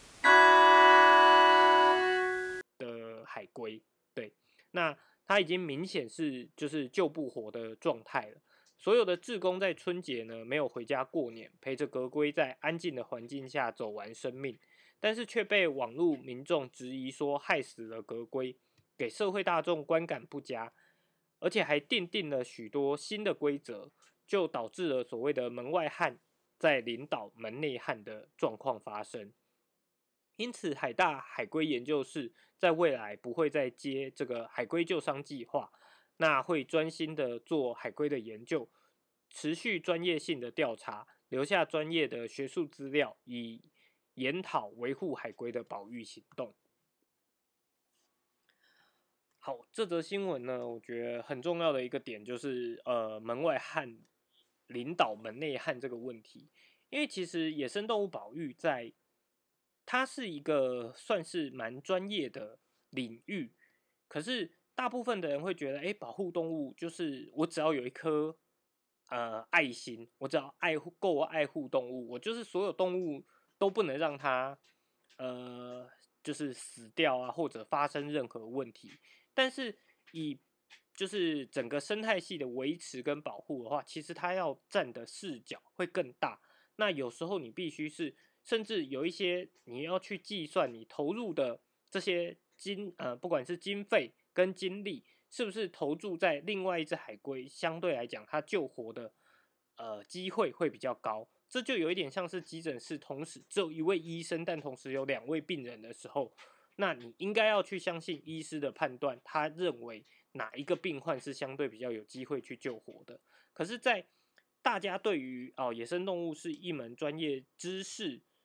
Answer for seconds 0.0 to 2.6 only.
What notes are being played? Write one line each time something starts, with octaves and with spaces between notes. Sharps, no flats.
D4 E4 F#4 F#6 G#6 B6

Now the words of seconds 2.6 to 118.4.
的海龟，对，那它已经明显是就是救不活的状态了。所有的志工在春节呢没有回家过年，陪着格龟在安静的环境下走完生命，但是却被网络民众质疑说害死了格龟，给社会大众观感不佳，而且还奠定了许多新的规则。就导致了所谓的门外汉在领导门内汉的状况发生，因此海大海龟研究室在未来不会再接这个海龟救伤计划，那会专心的做海龟的研究，持续专业性的调查，留下专业的学术资料，以研讨维护海龟的保育行动。好，这则新闻呢，我觉得很重要的一个点就是，呃，门外汉。领导门内汉这个问题，因为其实野生动物保育在它是一个算是蛮专业的领域，可是大部分的人会觉得，哎，保护动物就是我只要有一颗呃爱心，我只要爱护够爱护动物，我就是所有动物都不能让它呃就是死掉啊，或者发生任何问题，但是以就是整个生态系的维持跟保护的话，其实它要占的视角会更大。那有时候你必须是，甚至有一些你要去计算你投入的这些经呃，不管是经费跟精力，是不是投注在另外一只海龟，相对来讲它救活的呃机会会比较高。这就有一点像是急诊室同时只有一位医生，但同时有两位病人的时候。那你应该要去相信医师的判断，他认为哪一个病患是相对比较有机会去救活的。可是，在大家对于哦野生动物是一门专业知识